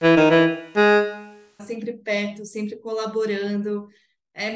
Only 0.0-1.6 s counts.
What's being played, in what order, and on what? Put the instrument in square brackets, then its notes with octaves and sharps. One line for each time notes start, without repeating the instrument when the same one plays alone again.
[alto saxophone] E3
D#3
E3
G#3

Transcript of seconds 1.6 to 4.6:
sempre perto, sempre colaborando. É